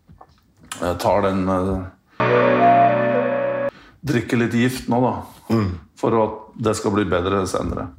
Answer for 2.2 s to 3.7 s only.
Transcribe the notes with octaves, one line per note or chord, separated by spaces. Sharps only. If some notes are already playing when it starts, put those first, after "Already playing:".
Already playing: B1 B2 F#3 A3 D4
B4
C#5
F5
D5
B4
C#5